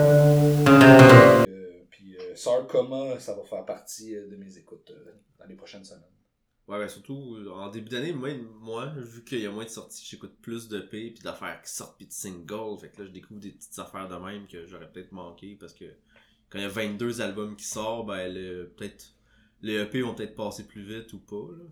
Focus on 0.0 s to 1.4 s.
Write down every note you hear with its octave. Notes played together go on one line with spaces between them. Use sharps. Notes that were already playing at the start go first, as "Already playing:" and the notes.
Already playing: D3
C#3
C3
B2
A#2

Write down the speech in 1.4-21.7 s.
Euh, puis euh, Sarcoma, ça va faire partie euh, de mes écoutes euh, dans les prochaines semaines. Ouais, ben surtout, euh, en début d'année, moi, moi, vu qu'il y a moins de sorties, j'écoute plus de P puis d'affaires qui sortent puis de singles. Fait que là, je découvre des petites affaires de même que j'aurais peut-être manqué parce que quand il y a 22 albums qui sortent, ben, peut-être, les EP vont peut-être passer plus vite ou pas, là.